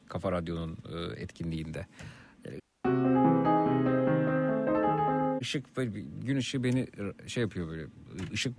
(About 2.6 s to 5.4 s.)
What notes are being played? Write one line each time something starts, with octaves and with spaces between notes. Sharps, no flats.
C3 F#4
C4
G#4
E3
D#4 G#4
C3
C4
D#3
C4
A3
D#4 C5
A4
G#4
D#3 A4
G#4
C4
G#4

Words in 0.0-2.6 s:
Kafa Radyo'nun e, etkinliğinde. Yani